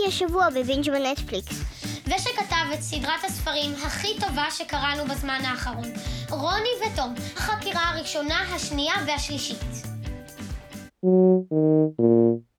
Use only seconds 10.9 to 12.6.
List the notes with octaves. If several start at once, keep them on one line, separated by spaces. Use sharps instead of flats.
F#3
D#3
A#2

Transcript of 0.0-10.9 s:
השבוע בבינג' בנטפליקס. ושכתב את סדרת הספרים הכי טובה שקראנו בזמן האחרון, רוני ותום, החקירה הראשונה, השנייה והשלישית.